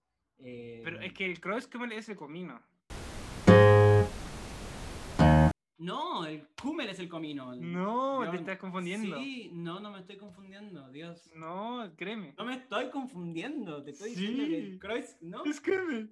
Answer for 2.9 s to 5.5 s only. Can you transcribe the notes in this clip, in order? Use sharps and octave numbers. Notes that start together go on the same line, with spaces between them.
G#2 G#3
D#2 D#3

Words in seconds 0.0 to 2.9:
Eh, Pero es que el Kreuzkümmel es el comino.